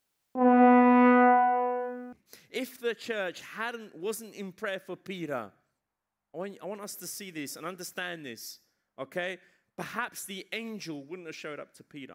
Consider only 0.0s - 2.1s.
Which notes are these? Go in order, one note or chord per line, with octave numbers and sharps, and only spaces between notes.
B3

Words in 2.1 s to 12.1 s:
If the church hadn't wasn't in prayer for Peter, I want, I want us to see this and understand this, okay? Perhaps the angel wouldn't have showed up to Peter.